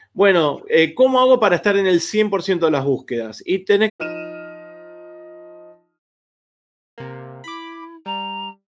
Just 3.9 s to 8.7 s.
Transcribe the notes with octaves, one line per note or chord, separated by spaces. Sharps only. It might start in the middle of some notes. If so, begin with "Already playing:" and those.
F3 D#4 F6 D#7 E7
C3 A#3
E4 B5 D6
G3 A#5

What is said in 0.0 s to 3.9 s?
bueno, eh, ¿cómo hago para estar en el 100% de las búsquedas? Y tenés